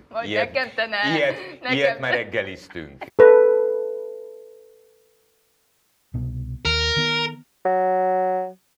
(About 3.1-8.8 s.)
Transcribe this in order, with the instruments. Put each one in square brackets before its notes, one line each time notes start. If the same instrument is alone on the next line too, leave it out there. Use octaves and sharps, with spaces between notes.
[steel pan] A4 B4
[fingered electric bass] C2 B2
[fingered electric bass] D#2 [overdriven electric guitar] A#4
[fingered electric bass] D#3 B3
[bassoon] F#3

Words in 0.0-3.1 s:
Vagy nekem te ne. Ilyet, Nekem ilyet már reggeliztünk.